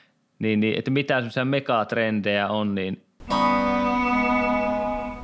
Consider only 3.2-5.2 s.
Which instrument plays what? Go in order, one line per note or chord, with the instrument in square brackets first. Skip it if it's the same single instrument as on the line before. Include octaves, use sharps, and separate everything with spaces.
[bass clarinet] G3 [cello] B3 [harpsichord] C#4 D#4 B5
[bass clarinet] G#3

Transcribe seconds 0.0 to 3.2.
niin, niin että mitä semmoisia megatrendejä on, niin